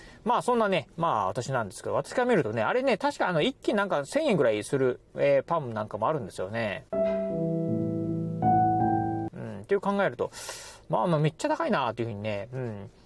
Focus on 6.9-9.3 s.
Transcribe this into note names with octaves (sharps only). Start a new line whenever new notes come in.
G3 E5
E3
A2
E3
A2 F#5
A2 G5